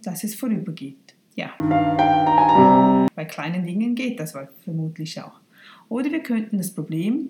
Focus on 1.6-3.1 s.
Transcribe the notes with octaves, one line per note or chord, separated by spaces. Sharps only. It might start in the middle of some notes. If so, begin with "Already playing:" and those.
Already playing: G2 D#3
F5
G5
A#5
G#5
A#5
C3 G3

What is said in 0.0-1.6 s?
dass es vorübergeht. Ja,